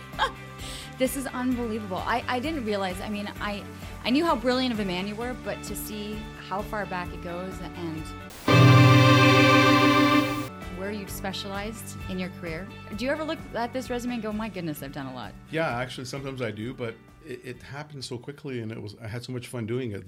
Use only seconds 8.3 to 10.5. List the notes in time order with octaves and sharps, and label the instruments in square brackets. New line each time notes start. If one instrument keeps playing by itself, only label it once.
[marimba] G#2 B2 E3 [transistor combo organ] C4 D4 [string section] G4 C5 D6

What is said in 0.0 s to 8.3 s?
This is unbelievable. I, I didn't realize. I mean, I I knew how brilliant of a man you were, but to see how far back it goes and